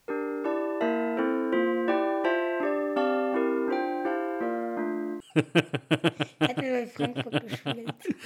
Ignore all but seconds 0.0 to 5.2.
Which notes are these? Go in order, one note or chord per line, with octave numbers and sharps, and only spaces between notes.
D4 G4 A#4
E4 G4 D5 A5
A#3 E4 A#4 E5 A5
C4 E4 A4 C5
A#3 F4 C5
E4 G4 D5 G5
F4 C5 E5 A5
D4 G4 D5
C4 G4 D5 F5 A5
C4 E4 G4 A#4
D4 F4 C5 G5
E4 G4 C5 F5 A5
A#3 F4 A#4 D5 F5
A3 D4 F4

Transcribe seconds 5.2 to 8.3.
Bei Frankfurt gespielt.